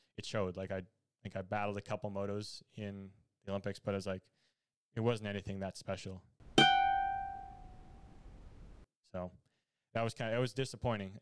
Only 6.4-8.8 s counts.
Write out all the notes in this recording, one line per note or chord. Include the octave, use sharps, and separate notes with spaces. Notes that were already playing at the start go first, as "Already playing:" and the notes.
F#5 G5